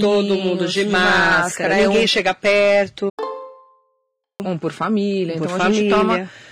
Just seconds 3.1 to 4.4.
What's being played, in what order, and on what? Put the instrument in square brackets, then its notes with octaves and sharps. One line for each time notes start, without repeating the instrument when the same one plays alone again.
[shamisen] A4 C5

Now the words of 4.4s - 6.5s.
Um por família. Um então por a família. gente toma